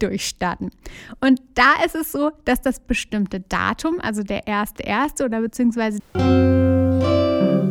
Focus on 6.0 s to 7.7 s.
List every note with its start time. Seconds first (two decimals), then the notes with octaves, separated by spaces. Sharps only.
6.15 F#2 F3 C4 F#4 F6
7.01 C4 E4 D5
7.41 D3 F#3 G3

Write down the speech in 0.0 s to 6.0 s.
durchstarten. Und da ist es so, dass das bestimmte Datum, also der erste erste oder beziehungsweise